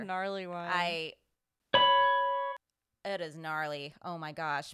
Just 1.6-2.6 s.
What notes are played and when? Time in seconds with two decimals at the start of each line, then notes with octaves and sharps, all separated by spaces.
1.74 C#5 B5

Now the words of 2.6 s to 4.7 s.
It is gnarly. Oh my gosh!